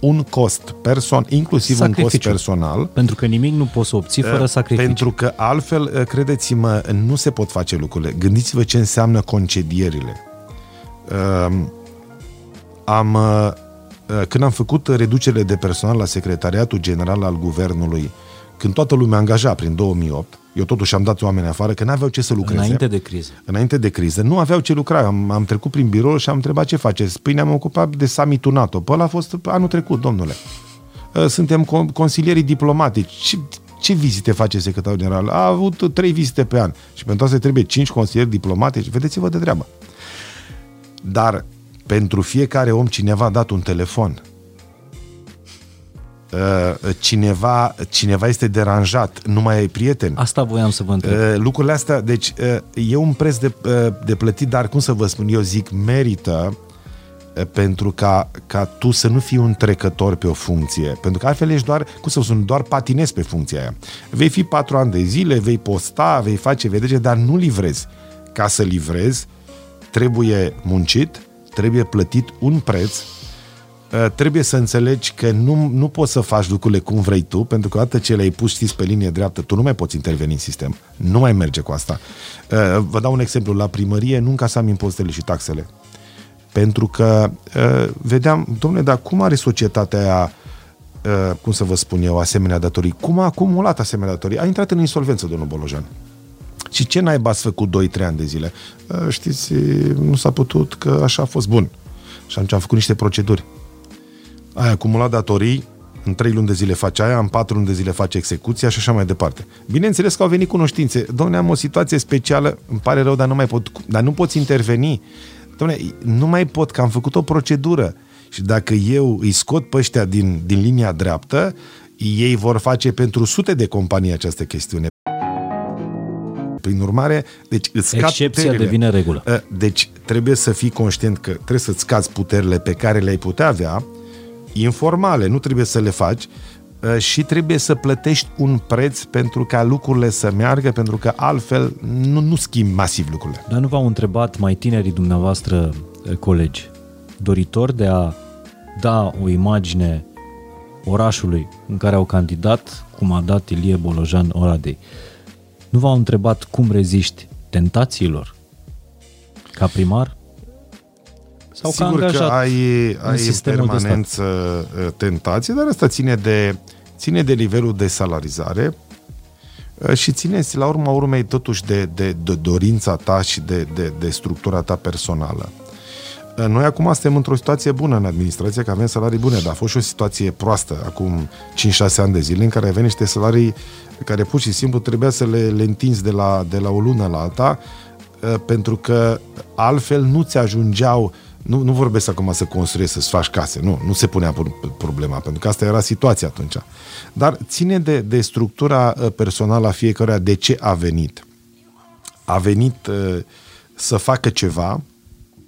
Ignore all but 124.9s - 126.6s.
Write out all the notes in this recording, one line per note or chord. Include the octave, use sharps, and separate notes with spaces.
D#3 F#5
F#2 G#5
F#2 F#5
G#3 D#5
A1
E3
A1
E3
A3
C#3